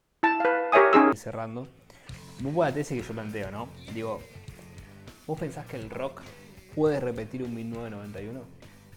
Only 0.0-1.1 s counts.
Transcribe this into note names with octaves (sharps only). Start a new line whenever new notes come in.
E4 A5
B4 F5
G4 A#4 C#5 E5 G#5 D#6
C#4 D#4 G#4 E6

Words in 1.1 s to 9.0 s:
ir cerrando. Un poco a la tesis que yo planteo, ¿no? Digo, ¿vos pensás que el rock puede repetir un 1991?